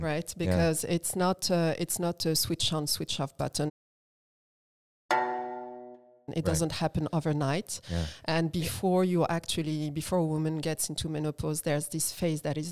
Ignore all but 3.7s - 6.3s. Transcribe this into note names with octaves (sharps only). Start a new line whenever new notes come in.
B2 A5 F6